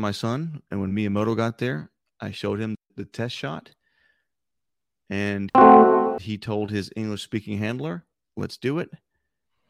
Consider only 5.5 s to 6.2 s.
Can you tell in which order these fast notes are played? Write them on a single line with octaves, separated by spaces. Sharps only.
C4 F#4 A3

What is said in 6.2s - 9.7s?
he told his English-speaking handler, "Let's do it."